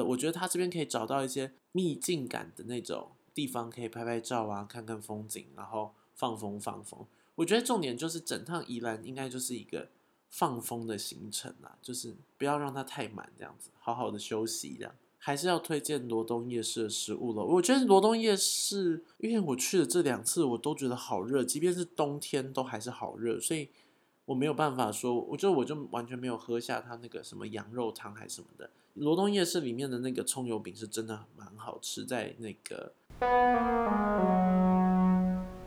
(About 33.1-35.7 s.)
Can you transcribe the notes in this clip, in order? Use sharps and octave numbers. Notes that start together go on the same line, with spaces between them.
B3
A#3
G#3
F#3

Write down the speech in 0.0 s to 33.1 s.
我觉得它这边可以找到一些秘境感的那种地方，可以拍拍照啊，看看风景，然后放风放风。我觉得重点就是整趟宜兰应该就是一个放风的行程啦，就是不要让它太满，这样子好好的休息，这样还是要推荐罗东夜市的食物了。我觉得罗东夜市，因为我去了这两次，我都觉得好热，即便是冬天都还是好热，所以我没有办法说，我觉得我就完全没有喝下它那个什么羊肉汤还是什么的。罗东夜市里面的那个葱油饼是真的蛮好吃，在那个。